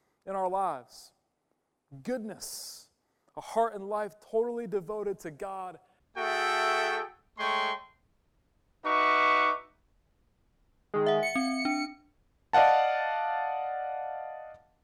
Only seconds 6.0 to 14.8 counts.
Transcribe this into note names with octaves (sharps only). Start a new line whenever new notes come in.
A3 F#4 G#4 A4 E5 G5
G#3 A3 C#5 G5 C6 C#6
D#4 F#4 B4 E5 C#6 D6
D#3 G#3
E5 F#5
C#7
C4
D4
D5 D#5 F5 F#5 A5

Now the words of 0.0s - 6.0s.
in our lives. Goodness a heart and life totally devoted to God